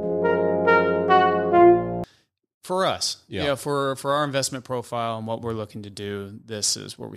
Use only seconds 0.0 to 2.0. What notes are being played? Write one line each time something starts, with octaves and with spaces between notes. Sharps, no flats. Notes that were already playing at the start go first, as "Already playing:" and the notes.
Already playing: F#2 F3 G#3
A#4
A#4
F#4
A#1 A#2 F3 F4